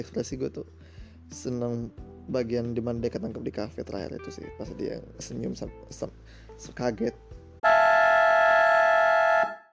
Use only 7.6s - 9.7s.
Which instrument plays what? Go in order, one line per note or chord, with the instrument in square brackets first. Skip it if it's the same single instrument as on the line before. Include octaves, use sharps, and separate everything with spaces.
[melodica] E5 F5 G#5 A5